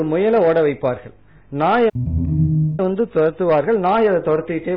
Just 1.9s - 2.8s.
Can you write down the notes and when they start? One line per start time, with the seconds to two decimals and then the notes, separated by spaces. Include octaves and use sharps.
1.95 B2
2.06 E2
2.17 C3
2.28 D#3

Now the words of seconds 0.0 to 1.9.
முயலை ஓட வைப்பார்கள். நாயை